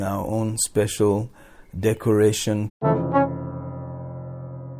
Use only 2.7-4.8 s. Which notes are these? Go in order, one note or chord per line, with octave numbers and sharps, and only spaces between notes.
F1 F2 C#3 E3 A3
C#4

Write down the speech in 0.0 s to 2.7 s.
our own special decoration